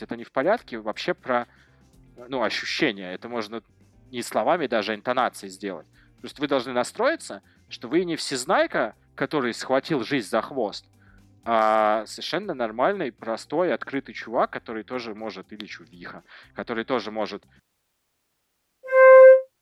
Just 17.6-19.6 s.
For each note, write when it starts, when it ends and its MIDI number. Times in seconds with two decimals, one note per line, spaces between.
18.86 19.33 72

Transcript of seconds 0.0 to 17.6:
Это не в порядке, вообще про ну, ощущения. Это можно не словами даже, а интонацией сделать. Просто вы должны настроиться, что вы не всезнайка, который схватил жизнь за хвост, а совершенно нормальный, простой, открытый чувак, который тоже может, или чувиха, который тоже может